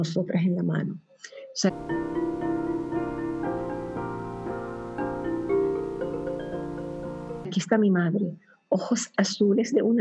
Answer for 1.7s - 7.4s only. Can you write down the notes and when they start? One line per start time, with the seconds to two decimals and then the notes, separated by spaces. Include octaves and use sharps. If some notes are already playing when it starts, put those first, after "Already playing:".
Already playing: C3 E3 A#3 D4 F4
1.89 C3 E3 A#3 D4 E4 F4
2.15 F4
2.41 C3 E3 A#3 D4 E4 F4
2.66 F4
2.92 C3 E3 A#3 D4 E4 F4
3.18 E4
3.43 A#2 F3 C4 D4 G4 A#4
3.70 D4
3.96 A#2 F3 C4 G4 A#4
4.46 A#2 F3 C4 G4 A#4
4.98 A#2 F3 C4 D4 G4 A#4
5.24 E4
5.49 D3 F3 A#3 G4
5.75 A4
6.01 D3 F3 A#3 C5
6.13 A#4
6.27 C5
6.39 D5
6.52 D3 F3 A#3 D5
6.78 C5
7.03 D3 F3 A#3 C5
7.29 A#4